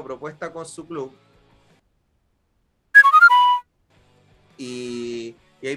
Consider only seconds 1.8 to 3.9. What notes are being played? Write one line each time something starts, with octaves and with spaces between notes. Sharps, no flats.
G#6
C#6
D#6
F6
B5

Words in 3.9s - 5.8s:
Y, hay